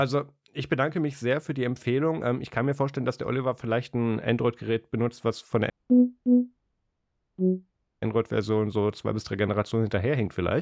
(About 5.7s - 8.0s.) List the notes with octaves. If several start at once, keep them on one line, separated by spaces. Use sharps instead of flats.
B3
B3
F#3